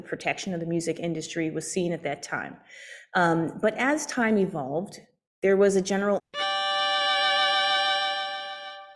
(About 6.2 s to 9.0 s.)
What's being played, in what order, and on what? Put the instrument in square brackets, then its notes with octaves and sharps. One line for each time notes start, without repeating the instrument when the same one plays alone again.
[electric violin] D5 G5